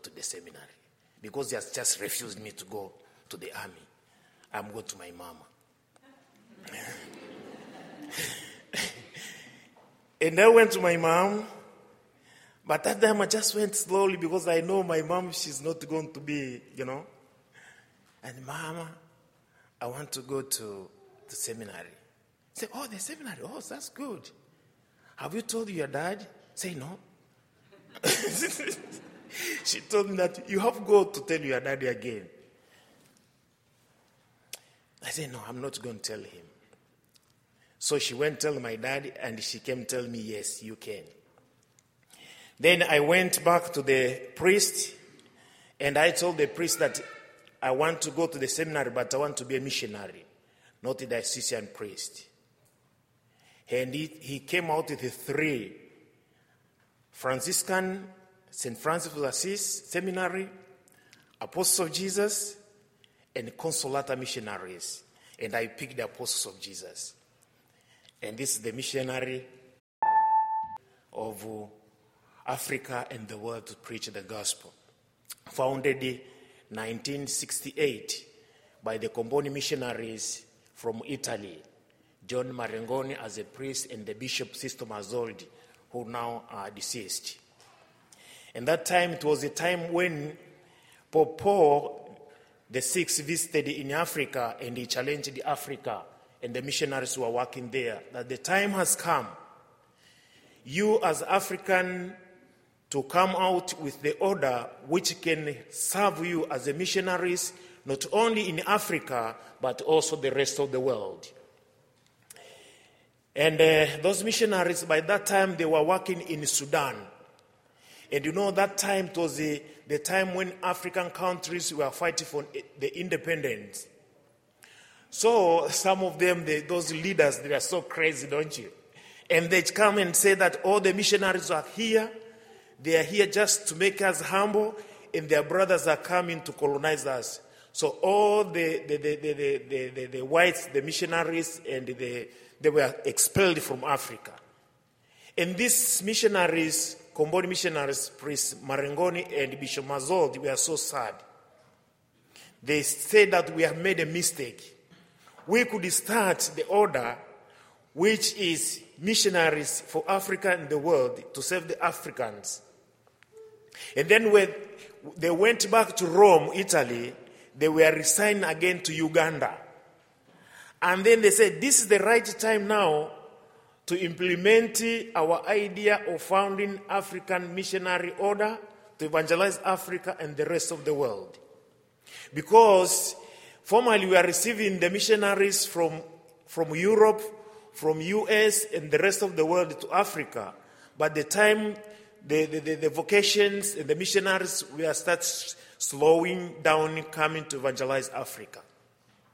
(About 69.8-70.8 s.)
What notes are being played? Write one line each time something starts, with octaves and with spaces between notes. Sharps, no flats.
A5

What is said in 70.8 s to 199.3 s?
of Africa and the world to preach the gospel. Founded in 1968 by the Comboni missionaries from Italy, John Marengoni as a priest and the Bishop Sisto Mazzoldi, who now are deceased. And that time, it was a time when Pope Paul the sixth visited in Africa and he challenged Africa and the missionaries who are working there that the time has come. You, as African, to come out with the order which can serve you as a missionaries, not only in Africa, but also the rest of the world. And uh, those missionaries, by that time, they were working in Sudan. And you know, that time it was the, the time when African countries were fighting for the independence. So some of them, they, those leaders, they are so crazy, don't you? And they come and say that all the missionaries are here. They are here just to make us humble, and their brothers are coming to colonize us. So all the, the, the, the, the, the, the, whites, the missionaries, and the, they were expelled from Africa. And these missionaries, Comboni missionaries, Priest Marengoni and Bishop Mazold, were so sad. They said that we have made a mistake. We could start the order, which is missionaries for Africa and the world to serve the Africans. And then when they went back to Rome, Italy, they were resigned again to Uganda. And then they said, This is the right time now to implement our idea of founding African missionary order to evangelize Africa and the rest of the world. Because Formerly, we are receiving the missionaries from, from Europe, from US, and the rest of the world to Africa. But the time the, the, the, the vocations and the missionaries, we are start slowing down coming to evangelize Africa.